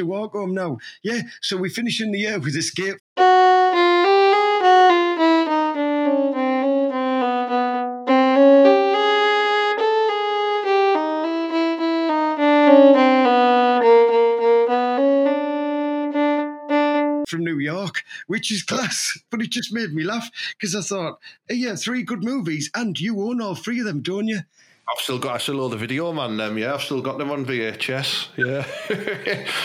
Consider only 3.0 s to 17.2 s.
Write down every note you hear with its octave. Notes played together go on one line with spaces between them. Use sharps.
F#4
F4
G4
G#4
F#4
F4
E4
D#4
D4
C#4
C4
C#4
C4
B3
B3
C4
C#4
G4
G#4
A4
G#4
G4
D#4
E4
E4
E4
D#4
D4
C#4
C4
B3
A#3
A#3
A#3
B3
C#4
D4
D4
D4